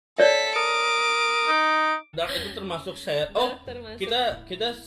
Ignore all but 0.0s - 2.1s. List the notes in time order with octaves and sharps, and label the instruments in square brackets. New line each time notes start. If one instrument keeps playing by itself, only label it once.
[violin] A4 B6 [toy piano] C#5 D5 E5
[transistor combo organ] A#4 D#6 [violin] D6
[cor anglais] D#4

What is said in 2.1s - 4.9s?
Dark itu termasuk set oh termasuk. kita kita